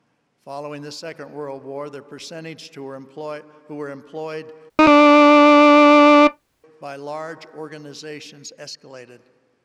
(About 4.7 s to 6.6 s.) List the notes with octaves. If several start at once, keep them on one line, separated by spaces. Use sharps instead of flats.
D#4
D4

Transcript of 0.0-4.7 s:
Following the Second World War, the percentage who were, who were employed